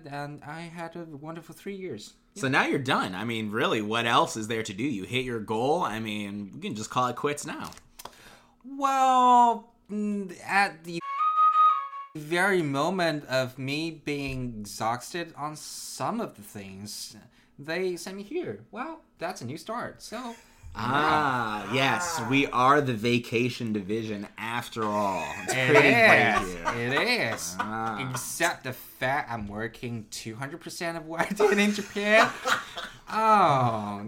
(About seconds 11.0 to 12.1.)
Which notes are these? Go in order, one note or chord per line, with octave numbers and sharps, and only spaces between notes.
C#6
D#6
D#6
D#6
C#6
C#6